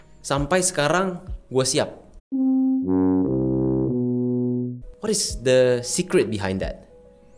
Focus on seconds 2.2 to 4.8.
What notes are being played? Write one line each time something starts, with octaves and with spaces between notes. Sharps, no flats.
C4
F#2
C2
B2